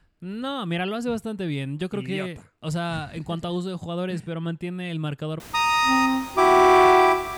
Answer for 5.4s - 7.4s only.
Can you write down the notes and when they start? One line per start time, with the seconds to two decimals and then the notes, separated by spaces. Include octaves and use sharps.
5.54 A#5 D#6
5.84 C4
6.37 E4 F#4 G4 D6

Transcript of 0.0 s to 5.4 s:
No, mira, lo hace bastante bien. Yo creo que, o sea, en cuanto a uso de jugadores, pero mantiene el marcador